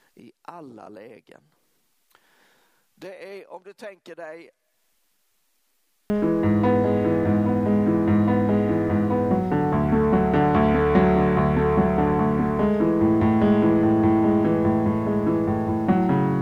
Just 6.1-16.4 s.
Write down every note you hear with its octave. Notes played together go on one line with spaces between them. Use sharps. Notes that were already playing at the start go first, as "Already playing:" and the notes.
Already playing: G#3
E3
G#2
B3
G#3
E3
G#2
B3
G#3
E3
G#2
B3
G#3
E3
G#2
B3
F#3
D3
D2
A3
F#3
D3
D2
A3
F#3
D3
D2
A3
F#3
D3
D2
A3
G#3
E3
A2
A2
G#3
E3
A2
A2
G#3
E3
A2
A2
G#3
E3
A2
A2
F#3
C#3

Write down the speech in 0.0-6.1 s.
i alla lägen. Det är, om du tänker dig